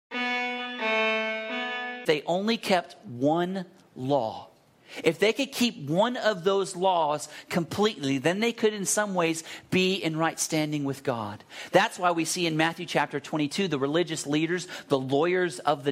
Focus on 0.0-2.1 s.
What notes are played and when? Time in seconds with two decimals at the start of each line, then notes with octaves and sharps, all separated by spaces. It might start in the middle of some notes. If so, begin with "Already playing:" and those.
0.12 B3
0.80 A3
1.49 B3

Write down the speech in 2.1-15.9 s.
they only kept one law. If they could keep one of those laws completely, then they could, in some ways, be in right standing with God. That's why we see in Matthew chapter 22 the religious leaders, the lawyers of the